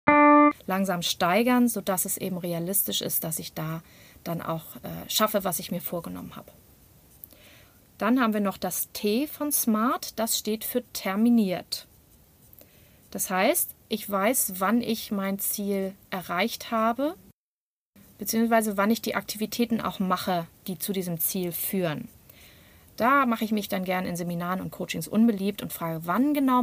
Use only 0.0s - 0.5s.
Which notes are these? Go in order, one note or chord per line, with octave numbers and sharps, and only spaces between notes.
D4